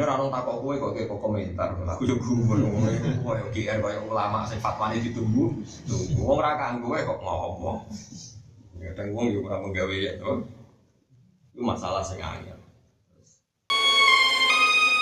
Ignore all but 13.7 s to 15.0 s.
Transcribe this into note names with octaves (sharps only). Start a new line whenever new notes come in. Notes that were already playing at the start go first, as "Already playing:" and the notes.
Already playing: C#6
C6
D#6